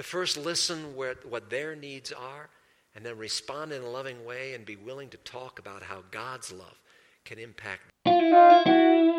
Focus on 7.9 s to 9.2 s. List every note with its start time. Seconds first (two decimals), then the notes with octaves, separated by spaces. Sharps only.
8.07 F4
8.19 E4
8.31 D#4 F4
8.50 E4
8.66 E4 F#4